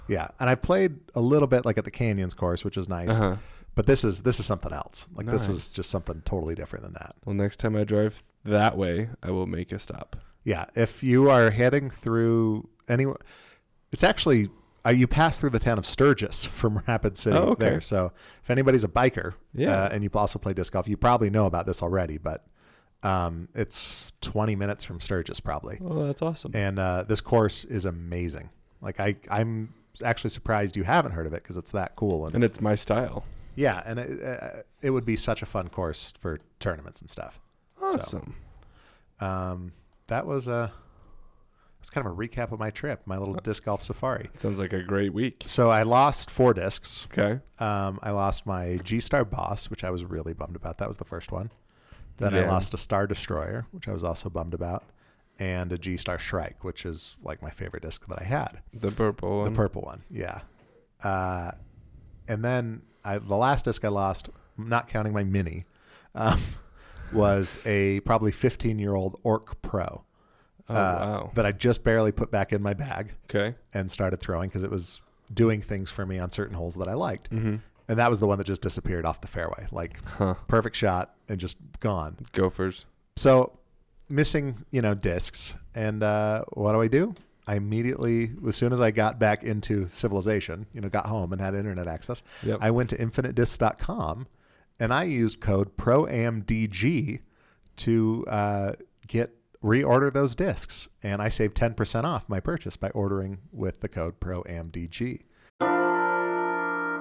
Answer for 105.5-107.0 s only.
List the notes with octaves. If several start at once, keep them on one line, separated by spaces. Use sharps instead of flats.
F3 D4 E4 F4 A#4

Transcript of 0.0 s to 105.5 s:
Yeah, and I've played a little bit like at the Canyons course, which is nice. Uh-huh. But this is this is something else. Like this is just something totally different than that. Well, next time I drive that way, I will make a stop. Yeah, if you are heading through any, it's actually uh, you pass through the town of Sturgis from Rapid City Oh, okay. there. So if anybody's a biker, Yeah. uh, and you also play disc golf, you probably know about this already. But um, it's 20 minutes from Sturgis probably, Oh, that's awesome. and uh, this course is amazing. Like I, I'm actually surprised you haven't heard of it because it's that cool and And it's my style. yeah, and it, uh, it would be such a fun course for tournaments and stuff. Awesome. Um, that was a it's kind of a recap of my trip, my little disc golf safari. Sounds like a great week. So I lost four discs. Okay. Um, I lost my G Star Boss, which I was really bummed about. That was the first one. Then I lost a Star Destroyer, which I was also bummed about, and a G Star Shrike, which is like my favorite disc that I had. The purple one. The purple one, yeah. Uh, and then I, the last disc I lost, not counting my mini, um, was a probably 15 year old Orc Pro Oh, uh, wow. that I just barely put back in my bag Okay. and started throwing because it was doing things for me on certain holes that I liked. Mm-hmm. And that was the one that just disappeared off the fairway, like Huh. perfect shot and just gone. Gophers. So missing, you know, discs. And uh, what do I do? I immediately, as soon as I got back into civilization, you know, got home and had internet access, Yep. I went to infinitedisc.com and I used code PROAMDG to uh, get reorder those discs. And I saved 10% off my purchase by ordering with the code PROAMDG.